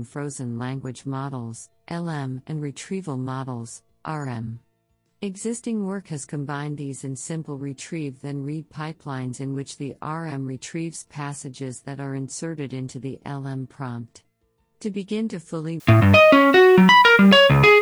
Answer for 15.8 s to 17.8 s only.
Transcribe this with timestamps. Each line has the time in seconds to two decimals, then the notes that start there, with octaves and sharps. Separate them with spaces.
15.88 A2
16.02 G2
16.14 D#5
16.32 C#4
16.54 F#4
16.78 F#3
16.89 B5
17.05 A#4
17.19 G3
17.32 C#5
17.50 C#2
17.64 G#4